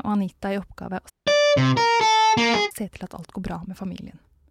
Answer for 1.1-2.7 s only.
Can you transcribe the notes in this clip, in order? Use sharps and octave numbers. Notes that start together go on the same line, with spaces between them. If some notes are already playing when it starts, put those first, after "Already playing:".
D5
C3
A#4
A4
A#3
G#4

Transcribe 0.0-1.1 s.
og Anita i oppgave å